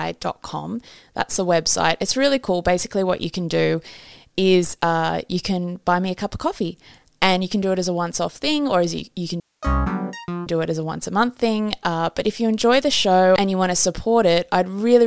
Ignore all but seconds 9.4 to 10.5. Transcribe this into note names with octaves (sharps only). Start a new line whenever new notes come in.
C2 C#4 D#5
D3 F#3 G3 B3
A#5
F3